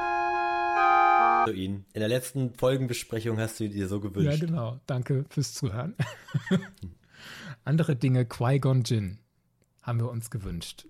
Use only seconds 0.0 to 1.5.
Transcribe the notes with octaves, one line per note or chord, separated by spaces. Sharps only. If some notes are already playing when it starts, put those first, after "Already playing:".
Already playing: F4 G#5
F4
G#4 G5
A#3